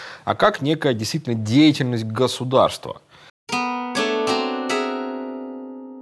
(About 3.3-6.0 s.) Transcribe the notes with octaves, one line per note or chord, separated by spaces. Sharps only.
B3 A#4
A3 D4 C#5
C4 D4 F#4 A#5
G#4 A#4 E5 F#5